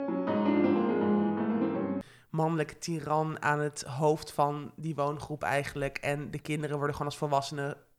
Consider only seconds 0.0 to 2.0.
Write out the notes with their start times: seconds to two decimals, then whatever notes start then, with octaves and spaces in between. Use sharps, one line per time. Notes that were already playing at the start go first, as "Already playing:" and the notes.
Already playing: C#4
0.08 F#3
0.27 G#2 D#4
0.45 F3 D4
0.64 G#2 C4
0.76 A#3
0.82 F3
0.89 G#3
1.01 G#2
1.18 E3
1.37 G#2 A3
1.50 A#3
1.55 E3
1.61 C4
1.74 G2 C#4